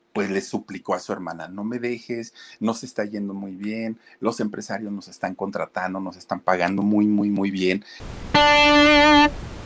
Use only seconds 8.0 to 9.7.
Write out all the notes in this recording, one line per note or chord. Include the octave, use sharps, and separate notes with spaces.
D4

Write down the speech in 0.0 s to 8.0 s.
pues le suplicó a su hermana, no me dejes, no se está yendo muy bien, los empresarios nos están contratando, nos están pagando muy, muy, muy bien